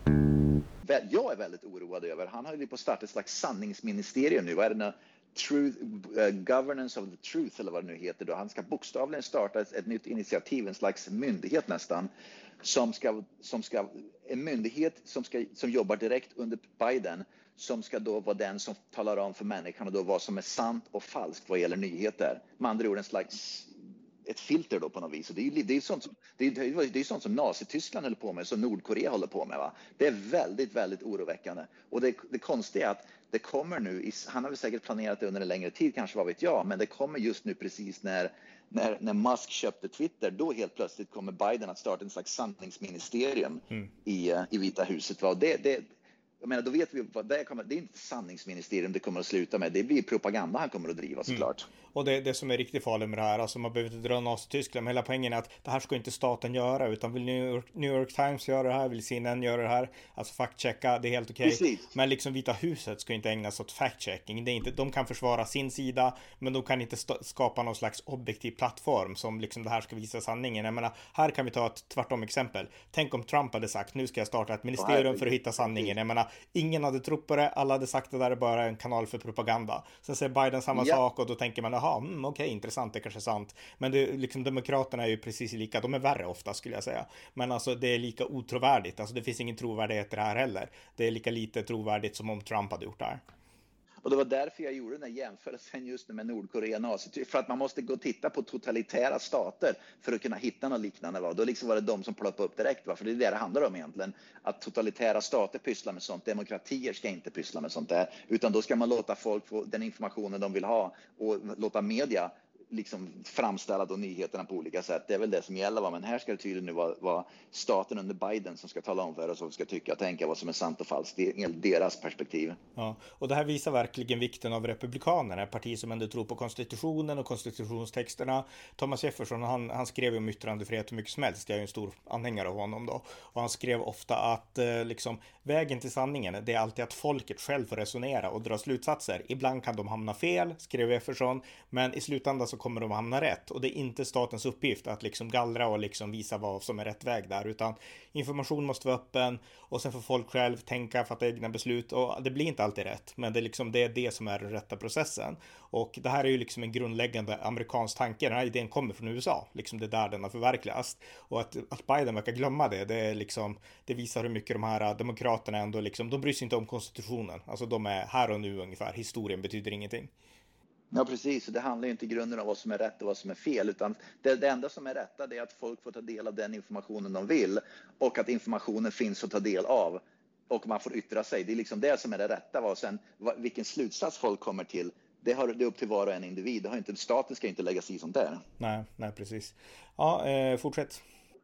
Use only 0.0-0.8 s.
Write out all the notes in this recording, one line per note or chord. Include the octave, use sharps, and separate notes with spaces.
D2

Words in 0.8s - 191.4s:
jag är väldigt oroad över. Han har ju på startat ett slags sanningsministerium nu. Vad är det Truth, uh, Governance of the Truth eller vad det nu heter. Då. Han ska bokstavligen starta ett, ett nytt initiativ, en slags myndighet nästan, som ska, som ska, en myndighet som, ska, som jobbar direkt under Biden som ska då vara den som talar om för människan då vad som är sant och falskt vad gäller nyheter. Med andra ord en slags ett filter då på något vis. Och det, är, det, är sånt som, det, är, det är sånt som Nazityskland höll på med, som Nordkorea håller på med. Va? Det är väldigt, väldigt oroväckande. Och det, det konstiga är att det kommer nu, han har väl säkert planerat det under en längre tid, kanske vad vet jag, men det kommer just nu precis när, när, när Musk köpte Twitter, då helt plötsligt kommer Biden att starta en slags sanningsministerium mm. i, i Vita huset. Va? Det, det, jag menar, då vet vi vad det kommer. Det är inte sanningsministerium det kommer att sluta med. Det blir propaganda han kommer att driva såklart. Mm. Och det, det som är riktigt farligt med det här, alltså man behöver inte dra Nazityskland, men hela poängen är att det här ska inte staten göra, utan vill New York, New York Times göra det här, vill CNN göra det här, alltså fact-checka, det är helt okej. Okay. Men liksom Vita huset ska inte ägna sig åt fact-checking. Det är inte, de kan försvara sin sida, men de kan inte skapa någon slags objektiv plattform som liksom det här ska visa sanningen. Jag menar, här kan vi ta ett tvärtom exempel. Tänk om Trump hade sagt, nu ska jag starta ett ministerium för att hitta sanningen. Jag menar, ingen hade trott på det, alla hade sagt att det där är bara en kanal för propaganda. Sen säger Biden samma ja. sak och då tänker man, jaha, mm, okej, okay, intressant, det kanske är sant. Men det, liksom, Demokraterna är ju precis lika, de är värre ofta skulle jag säga. Men alltså det är lika otrovärdigt, alltså det finns ingen trovärdighet i det här heller. Det är lika lite trovärdigt som om Trump hade gjort det här. Och det var därför jag gjorde den här jämförelsen just med Nordkorea och Nazityskland För att man måste gå och titta på totalitära stater för att kunna hitta något liknande. Va? Då liksom var det de som ploppade upp direkt. Va? För det är det det handlar om egentligen. Att totalitära stater pysslar med sånt. Demokratier ska inte pyssla med sånt där. Utan då ska man låta folk få den informationen de vill ha och låta media liksom framställa då nyheterna på olika sätt. Det är väl det som gäller. Va? Men här ska det tydligen nu vara, vara staten under Biden som ska tala om för oss vad vi ska tycka och tänka vad som är sant och falskt. Det är deras perspektiv. Ja, och det här visar verkligen vikten av Republikanerna, ett parti som ändå tror på konstitutionen och konstitutionstexterna. Thomas Jefferson, han, han skrev om yttrandefrihet hur mycket som helst. Jag är ju en stor anhängare av honom då. Och han skrev ofta att eh, liksom vägen till sanningen, det är alltid att folket själv får resonera och dra slutsatser. Ibland kan de hamna fel, skrev Jefferson, men i slutändan så kommer de hamna rätt och det är inte statens uppgift att liksom gallra och liksom visa vad som är rätt väg där utan information måste vara öppen och sen får folk själv tänka, fatta egna beslut och det blir inte alltid rätt men det är liksom det är det som är den rätta processen och det här är ju liksom en grundläggande amerikansk tanke. Den här idén kommer från USA, liksom det är där den har förverkligats och att, att Biden verkar glömma det, det är liksom det visar hur mycket de här demokraterna ändå liksom, de bryr sig inte om konstitutionen, alltså de är här och nu ungefär. Historien betyder ingenting. Ja, precis. Det handlar inte i grunden om vad som är rätt och vad som är fel, utan det, det enda som är rätta är att folk får ta del av den informationen de vill och att informationen finns att ta del av och man får yttra sig. Det är liksom det som är det rätta. Och sen vilken slutsats folk kommer till, det, har, det är upp till var och en individ. Det har inte, staten ska inte lägga sig i sånt där. Nej, nej precis. Ja, eh, fortsätt.